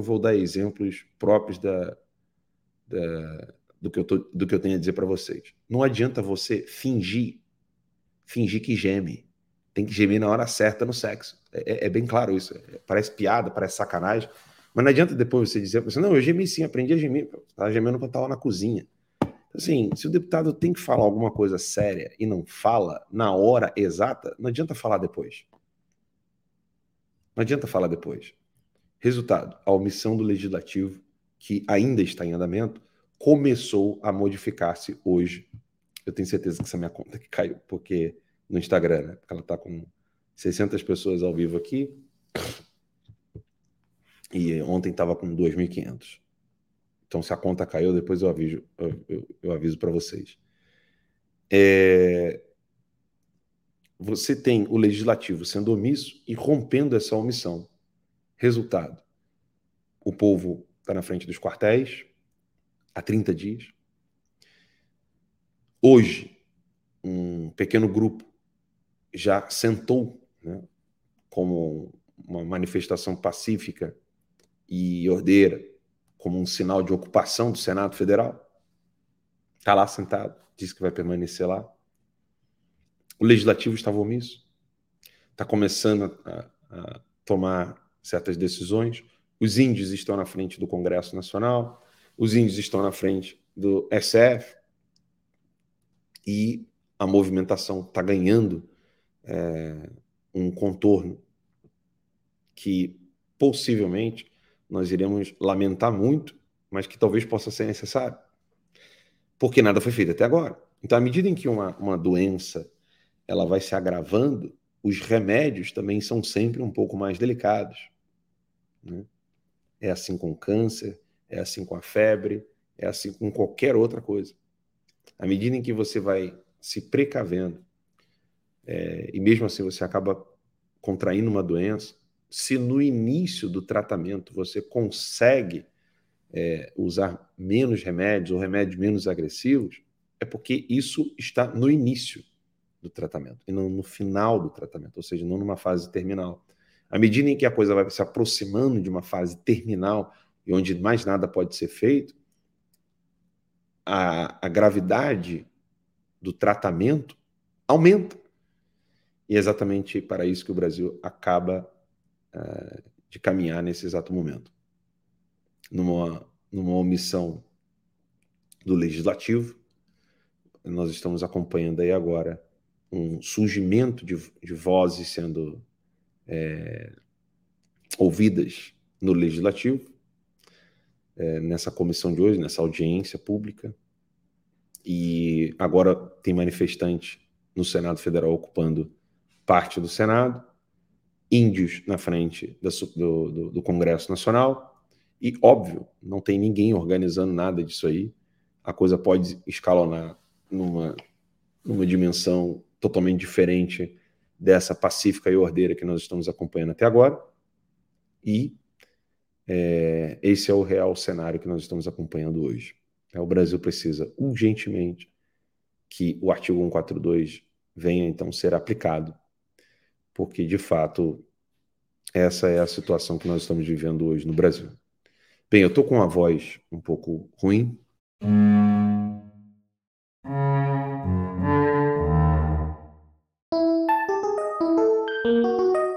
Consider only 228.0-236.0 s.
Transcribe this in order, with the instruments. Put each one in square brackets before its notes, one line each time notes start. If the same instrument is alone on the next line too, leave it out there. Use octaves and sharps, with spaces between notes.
[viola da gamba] G#2 G#3
[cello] C#3
F#2
D3
D#2
[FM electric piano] E4
A5
G4
G#4
D#5
E4
A4
G6
A#3
F#4
F#4
D#5